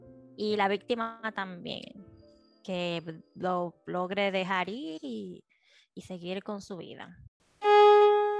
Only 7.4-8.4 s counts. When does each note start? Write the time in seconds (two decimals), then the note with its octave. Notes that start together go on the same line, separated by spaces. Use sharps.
7.64 G#4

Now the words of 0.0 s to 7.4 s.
Y la víctima también. Que lo logre dejar ir y, y seguir con su vida.